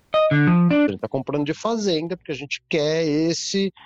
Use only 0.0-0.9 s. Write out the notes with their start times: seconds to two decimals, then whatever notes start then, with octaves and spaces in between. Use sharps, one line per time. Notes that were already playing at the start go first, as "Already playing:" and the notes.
0.14 D#5
0.31 D3
0.47 F3
0.71 D4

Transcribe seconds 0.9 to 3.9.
A gente está comprando de fazenda porque a gente quer esse.